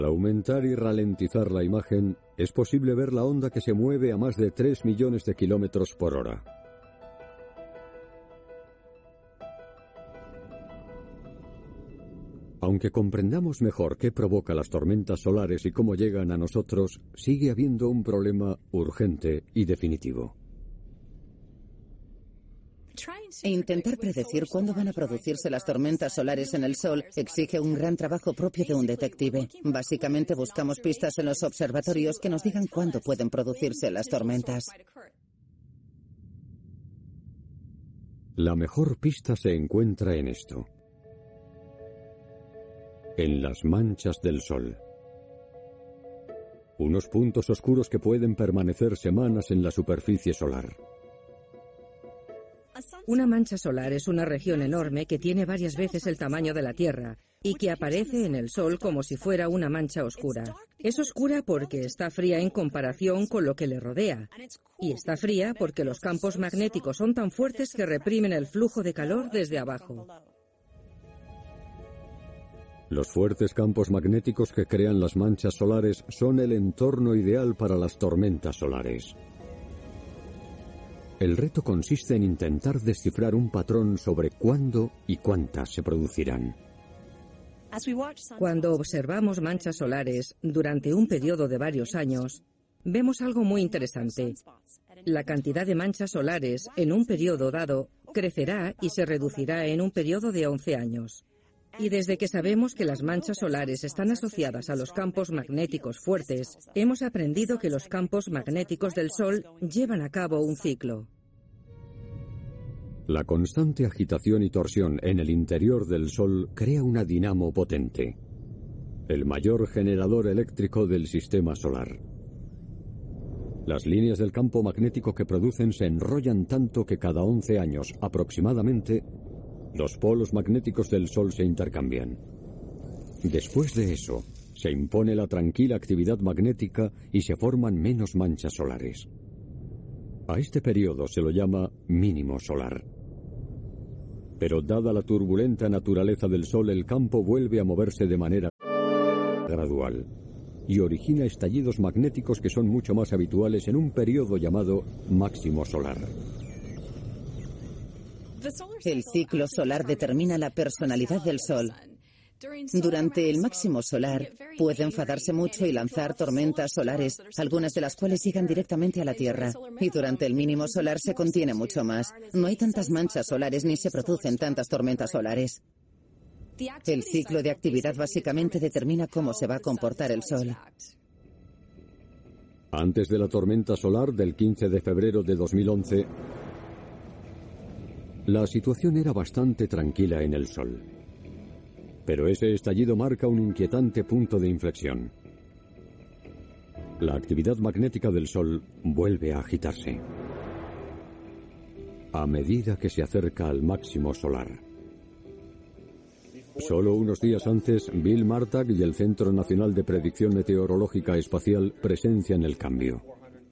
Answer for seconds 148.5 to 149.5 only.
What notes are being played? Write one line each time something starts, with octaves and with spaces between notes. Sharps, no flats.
D3 G#3 B3 D4 D5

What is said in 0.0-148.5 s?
aumentar y ralentizar la imagen, es posible ver la onda que se mueve a más de 3 millones de kilómetros por hora. Aunque comprendamos mejor qué provoca las tormentas solares y cómo llegan a nosotros, sigue habiendo un problema urgente y definitivo. E intentar predecir cuándo van a producirse las tormentas solares en el Sol exige un gran trabajo propio de un detective. Básicamente buscamos pistas en los observatorios que nos digan cuándo pueden producirse las tormentas. La mejor pista se encuentra en esto. En las manchas del Sol. Unos puntos oscuros que pueden permanecer semanas en la superficie solar. Una mancha solar es una región enorme que tiene varias veces el tamaño de la Tierra y que aparece en el Sol como si fuera una mancha oscura. Es oscura porque está fría en comparación con lo que le rodea. Y está fría porque los campos magnéticos son tan fuertes que reprimen el flujo de calor desde abajo. Los fuertes campos magnéticos que crean las manchas solares son el entorno ideal para las tormentas solares. El reto consiste en intentar descifrar un patrón sobre cuándo y cuántas se producirán. Cuando observamos manchas solares durante un periodo de varios años, vemos algo muy interesante. La cantidad de manchas solares en un periodo dado crecerá y se reducirá en un periodo de 11 años. Y desde que sabemos que las manchas solares están asociadas a los campos magnéticos fuertes, hemos aprendido que los campos magnéticos del Sol llevan a cabo un ciclo. La constante agitación y torsión en el interior del Sol crea una dinamo potente, el mayor generador eléctrico del sistema solar. Las líneas del campo magnético que producen se enrollan tanto que cada 11 años aproximadamente los polos magnéticos del Sol se intercambian. Después de eso, se impone la tranquila actividad magnética y se forman menos manchas solares. A este periodo se lo llama mínimo solar. Pero dada la turbulenta naturaleza del Sol, el campo vuelve a moverse de manera